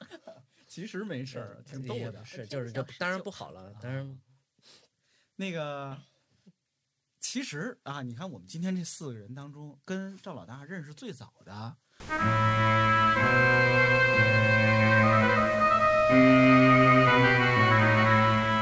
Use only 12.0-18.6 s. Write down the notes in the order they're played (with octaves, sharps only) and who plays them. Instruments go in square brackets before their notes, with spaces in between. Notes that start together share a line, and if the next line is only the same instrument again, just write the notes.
[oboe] D#4
[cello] A2 [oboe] E4
[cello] B2 [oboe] C5
[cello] A2
[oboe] D#5
E5
B4
C5
D#5
D#5
E5
D#5
[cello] C3
[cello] B2 [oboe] B4
[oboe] G4
F#4
[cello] A2 [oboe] F#4
[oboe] E4
D#4
F#4
E4